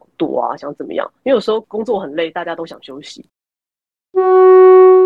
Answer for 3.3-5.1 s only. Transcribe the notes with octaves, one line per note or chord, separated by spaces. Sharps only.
F#4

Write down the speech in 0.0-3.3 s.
躲啊，想怎么样？因为有时候工作很累，大家都想休息。